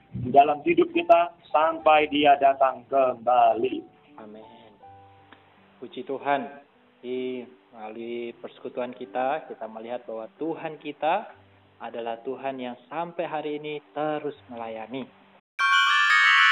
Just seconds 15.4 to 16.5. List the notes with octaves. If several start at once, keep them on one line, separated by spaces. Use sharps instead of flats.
C#6 F6 G6 D7
F#6 D7 F#7 G7
D6 F6 G#6 A6
D#6 G#6 A#6 C#7
C#6 E6 B6 F7 G7
E6 F#6 A6 D7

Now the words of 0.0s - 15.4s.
di dalam hidup kita sampai Dia datang kembali. Amin. Puji Tuhan, di melalui persekutuan kita, kita melihat bahwa Tuhan kita adalah Tuhan yang sampai hari ini terus melayani.